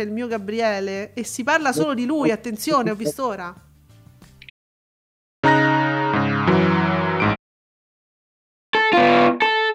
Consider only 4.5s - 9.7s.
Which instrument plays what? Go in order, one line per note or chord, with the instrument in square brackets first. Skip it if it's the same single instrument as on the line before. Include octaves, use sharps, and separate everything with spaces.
[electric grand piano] C#3 D#4 A#5 F#6 A#6
G#2 C#3
F#2 E3 F#3
A1 G#2 D7
[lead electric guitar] A4
B3 F4
A4